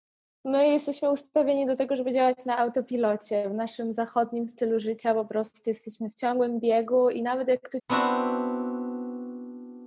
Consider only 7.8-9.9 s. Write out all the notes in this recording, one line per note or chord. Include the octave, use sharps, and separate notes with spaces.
B3 C4 D4 E4 F#4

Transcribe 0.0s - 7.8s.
My jesteśmy ustawieni do tego, żeby działać na autopilocie. W naszym zachodnim stylu życia po prostu jesteśmy w ciągłym biegu i nawet jak to